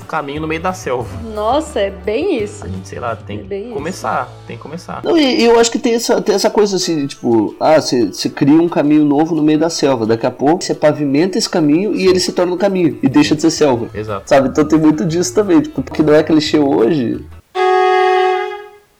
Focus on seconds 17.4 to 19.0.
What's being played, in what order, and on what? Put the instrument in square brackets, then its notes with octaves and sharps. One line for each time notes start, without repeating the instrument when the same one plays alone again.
[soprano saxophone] F#4 [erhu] G#4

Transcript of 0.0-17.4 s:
caminho no meio da selva. Nossa, é bem isso. A gente, sei lá, tem É que isso. começar, tem que começar. Não, e, e eu acho que tem essa, tem essa coisa assim, de, tipo, ah, você você cria um caminho novo no meio da selva, daqui a pouco você pavimenta esse caminho e ele se torna um caminho, e deixa de ser selva. Exato. Sabe? Então tem muito disso também, tipo, porque não é clichê hoje.